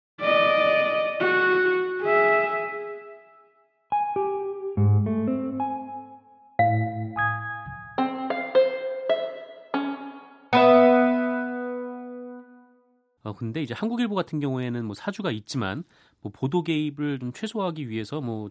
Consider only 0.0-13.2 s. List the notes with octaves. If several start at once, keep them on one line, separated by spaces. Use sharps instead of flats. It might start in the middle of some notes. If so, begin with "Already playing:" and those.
D5 D#5
F#4
G#4 E5
G#5
G4
G#2
A3
C4
G#5
A2 F5
G#5 D#6 G#6
C4
F5
C5
E5
C#4
B3 B4 E5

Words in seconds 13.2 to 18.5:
어, 근데 이제 한국일보 같은 경우에는 뭐 사주가 있지만 뭐 보도 개입을 좀 최소화하기 위해서 뭐